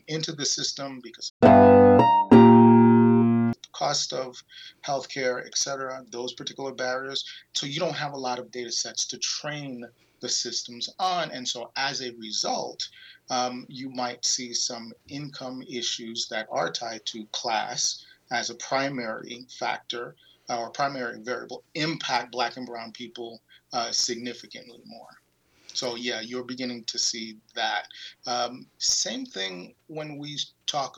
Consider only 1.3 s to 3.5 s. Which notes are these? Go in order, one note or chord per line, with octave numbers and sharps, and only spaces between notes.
G2 B3 E5 F5
A#5
A#2 G4 A#5